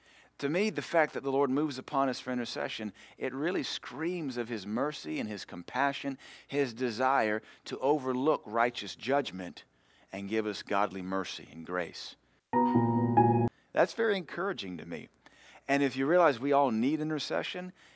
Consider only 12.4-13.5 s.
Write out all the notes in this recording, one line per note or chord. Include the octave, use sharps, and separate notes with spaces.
B3 A#5
A#2
B3
A#2 G#5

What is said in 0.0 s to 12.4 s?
to me, the fact that the Lord moves upon us for intercession, it really screams of His mercy and His compassion, His desire to overlook righteous judgment and give us godly mercy and grace.